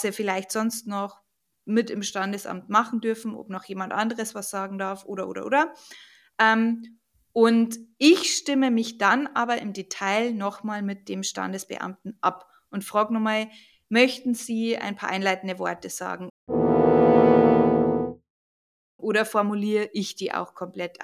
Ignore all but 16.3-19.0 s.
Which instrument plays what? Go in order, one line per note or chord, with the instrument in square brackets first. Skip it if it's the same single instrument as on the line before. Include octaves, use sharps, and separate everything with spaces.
[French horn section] D#2 A#2 E3 A#3 B3 A4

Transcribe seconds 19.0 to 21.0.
oder formuliere ich die auch komplett